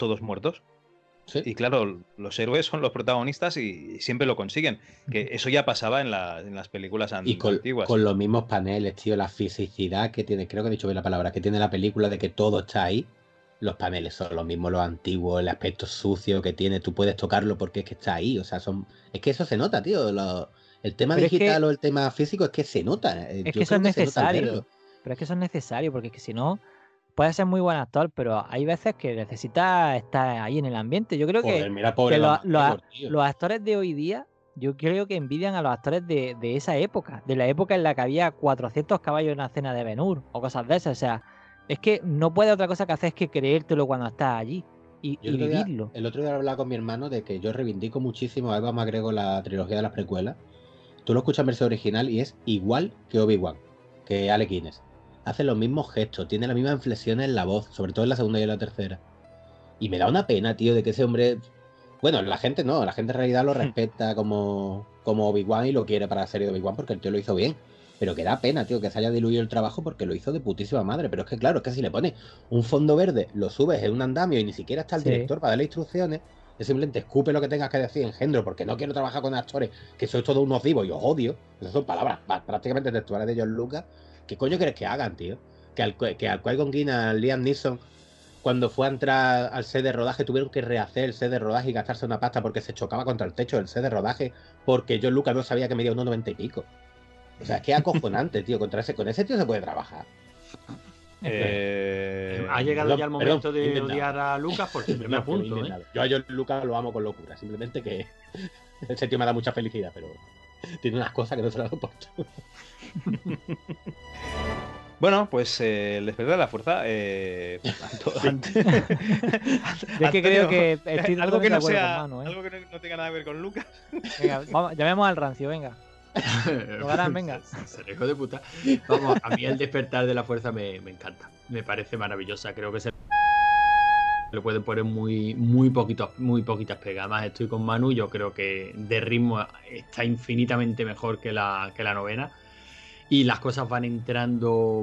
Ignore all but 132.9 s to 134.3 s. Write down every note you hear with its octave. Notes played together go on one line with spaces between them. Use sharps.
G#5